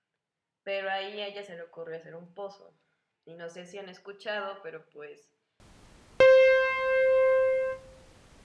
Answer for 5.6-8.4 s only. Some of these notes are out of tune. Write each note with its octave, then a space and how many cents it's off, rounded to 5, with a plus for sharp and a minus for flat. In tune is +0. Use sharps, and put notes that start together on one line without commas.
C5 +0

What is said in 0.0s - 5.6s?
pero ahí a ella se le ocurrió hacer un pozo. Y no sé si han escuchado, pero pues